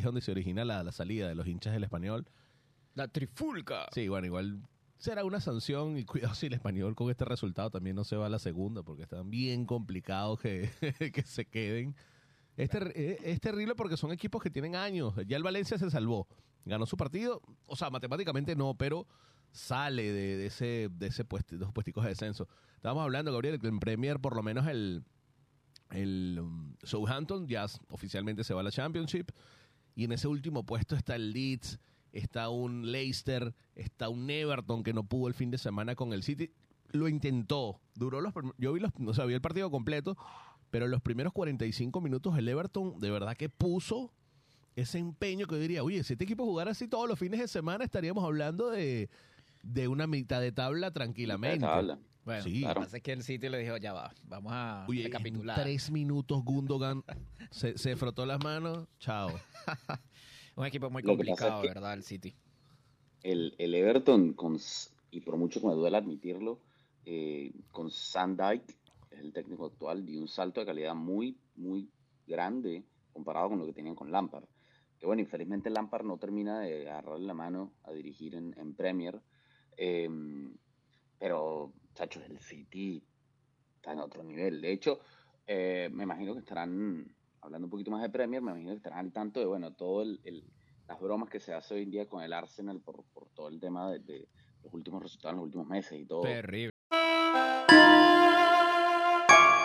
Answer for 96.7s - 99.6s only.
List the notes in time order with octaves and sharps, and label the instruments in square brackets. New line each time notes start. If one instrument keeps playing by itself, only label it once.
[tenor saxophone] E4
C4
[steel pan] D#4 B5 [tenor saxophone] F4 [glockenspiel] G#6 A6 F#7
[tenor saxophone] F4 [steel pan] E5 G#5 C#6 [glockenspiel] D6 G#6 D7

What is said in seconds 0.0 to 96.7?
donde se origina la, la salida de los hinchas del español. La trifulca. Sí, bueno, igual será una sanción y cuidado si el español con este resultado también no se va a la segunda porque están bien complicados que, que se queden. Es, es, terrible porque son equipos que tienen años. Ya el Valencia se salvó. Ganó su partido. O sea, matemáticamente no, pero sale de, ese, de ese de esos puesticos de descenso. Estábamos hablando, Gabriel, que en Premier por lo menos el, el um, Southampton ya oficialmente se va a la Championship. Y en ese último puesto está el Leeds está un Leicester, está un Everton que no pudo el fin de semana con el City. Lo intentó, duró los yo vi los, o sea, vi el partido completo, pero en los primeros 45 minutos el Everton de verdad que puso ese empeño que diría, oye, si este equipo jugara así todos los fines de semana estaríamos hablando de, de una mitad de tabla tranquilamente. Bueno, sí. lo que pasa es que el City le dijo, ya va, vamos a recapitular. En tres minutos Gundogan se, se frotó las manos, chao. Un equipo muy complicado, ¿verdad? El City. El, el, Everton, con, y por mucho que me duele admitirlo, eh, con Sandike, el técnico actual, dio un salto de calidad muy, muy grande comparado con lo que tenían con Lampard. Que bueno, infelizmente Lampard no termina de agarrarle la mano a dirigir en, Premier. Em, pero, chachos, el City está en otro nivel. De hecho, eh, me imagino que estarán, hablando un poquito más de Premier, me imagino que estarán al tanto de, bueno, todo el, las bromas que se hace hoy en día con el Arsenal por, por todo el tema de, los últimos resultados en los últimos meses y todo. Terrible,